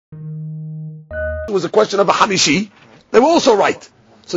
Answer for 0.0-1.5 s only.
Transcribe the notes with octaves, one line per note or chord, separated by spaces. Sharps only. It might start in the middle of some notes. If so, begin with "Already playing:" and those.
D#3
D#2 D#5 F#6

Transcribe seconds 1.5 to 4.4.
it was a question of a hamishi, they were also right. So